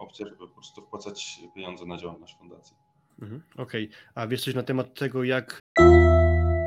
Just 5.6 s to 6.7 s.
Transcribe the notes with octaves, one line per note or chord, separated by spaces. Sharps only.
E2 F4 E5 B6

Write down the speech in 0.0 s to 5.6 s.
opcja, żeby po prostu wpłacać pieniądze na działalność fundacji. Mhm. Okej, okay. a wiesz coś na temat tego, jak